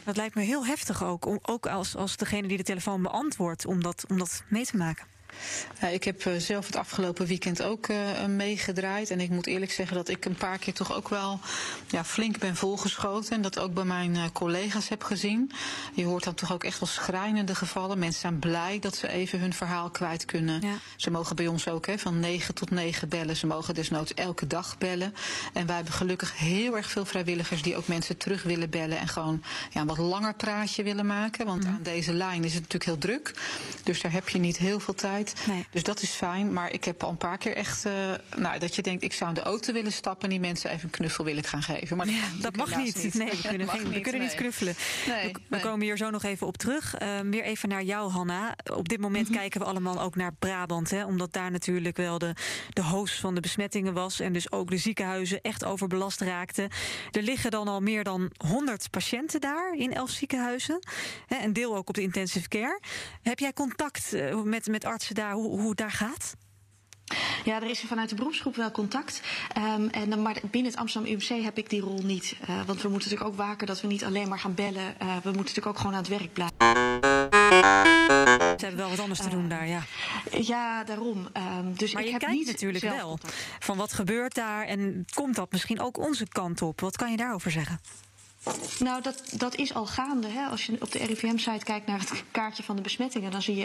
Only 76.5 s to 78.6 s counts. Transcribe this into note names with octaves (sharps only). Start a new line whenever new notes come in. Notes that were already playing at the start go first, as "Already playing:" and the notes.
A#2
B2
C#3
G#3
F#3
G2
E4
C#3
B2
F2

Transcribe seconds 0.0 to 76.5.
Dat lijkt me heel heftig ook, ook als, als degene die de telefoon beantwoordt, om dat, om dat mee te maken. Ja, ik heb uh, zelf het afgelopen weekend ook uh, meegedraaid. En ik moet eerlijk zeggen dat ik een paar keer toch ook wel ja, flink ben volgeschoten. En dat ook bij mijn collega's heb gezien. Je hoort dan toch ook echt wel schrijnende gevallen. Mensen zijn blij dat ze even hun verhaal kwijt kunnen. Ja. Ze mogen bij ons ook hè, van 9 tot 9 bellen. Ze mogen desnoods elke dag bellen. En wij hebben gelukkig heel erg veel vrijwilligers die ook mensen terug willen bellen. En gewoon ja, een wat langer praatje willen maken. Want mm. aan deze lijn is het natuurlijk heel druk. Dus daar heb je niet heel veel tijd. Nee. Dus dat is fijn. Maar ik heb al een paar keer echt. Uh, nou, dat je denkt, ik zou in de auto willen stappen en die mensen even een knuffel willen gaan geven. Maar ja, dat mag niet. niet. Nee, we kunnen, geen, niet, we kunnen nee. niet knuffelen. Nee, we, we komen hier zo nog even op terug. Uh, weer even naar jou, Hanna. Op dit moment mm -hmm. kijken we allemaal ook naar Brabant. Hè, omdat daar natuurlijk wel de, de host van de besmettingen was. En dus ook de ziekenhuizen echt overbelast raakten. Er liggen dan al meer dan 100 patiënten daar in elf ziekenhuizen. Hè, een deel ook op de intensive care. Heb jij contact uh, met, met artsen daar, hoe, hoe het daar gaat? Ja, er is vanuit de beroepsgroep wel contact. Um, en maar binnen het Amsterdam UMC heb ik die rol niet. Uh, want we moeten natuurlijk ook waken dat we niet alleen maar gaan bellen. Uh, we moeten natuurlijk ook gewoon aan het werk blijven.